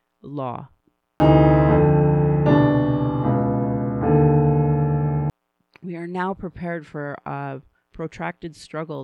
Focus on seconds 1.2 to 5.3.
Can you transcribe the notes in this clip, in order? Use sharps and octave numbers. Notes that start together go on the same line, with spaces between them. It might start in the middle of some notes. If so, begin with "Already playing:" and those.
Already playing: D2 C3 E3 D#4
F2 D3
C2 B2 D4
C#2 B2
D#2 D3